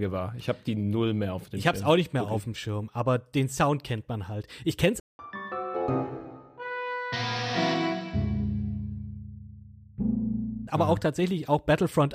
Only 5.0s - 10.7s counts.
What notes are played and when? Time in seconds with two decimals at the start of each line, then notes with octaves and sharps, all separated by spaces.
5.19 D6
5.33 G3 C#6 A6
5.52 F#4 C5 D6 E6
5.74 F2 F#5 G#5
5.88 G2 C3 E3 C4 C#4 D#6
6.60 B4 F#6
7.13 A#2 A#3 B3 D#7
7.55 E3 F#3 C4 E4 F#4
8.13 D2 G2 C3 G#3
9.98 A#1 G3 A3 B3